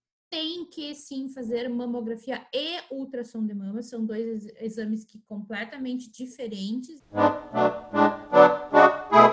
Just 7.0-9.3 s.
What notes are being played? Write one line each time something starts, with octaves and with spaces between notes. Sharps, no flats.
G#2 G#3 B3 D4
B2 F#3 A3 D4
A2 G#3 D4
D3 F#3 B3 D4
C#3 G#3 D4 F#4
B2 A3 E4 G#4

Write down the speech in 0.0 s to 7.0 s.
tem que sim fazer mamografia e ultrassom de mama, são dois exames que completamente diferentes,